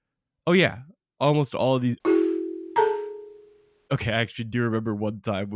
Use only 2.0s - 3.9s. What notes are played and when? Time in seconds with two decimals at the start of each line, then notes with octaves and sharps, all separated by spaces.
2.05 E4 F#4 G#4
2.76 G#4 A4 A5 A#5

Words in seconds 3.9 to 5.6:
Okay, I actually do remember one time.